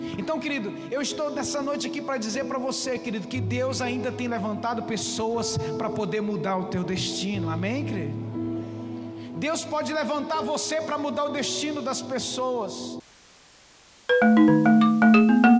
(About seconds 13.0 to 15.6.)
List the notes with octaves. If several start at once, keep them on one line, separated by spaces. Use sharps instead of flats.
B4
A3
D#4
D#3
A3
D6
A3
G#4
B3
A#3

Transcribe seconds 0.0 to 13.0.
Então, querido, eu estou nessa noite aqui para dizer para você, querido, que Deus ainda tem levantado pessoas para poder mudar o teu destino. Amém, querido? Deus pode levantar você para mudar o destino das pessoas.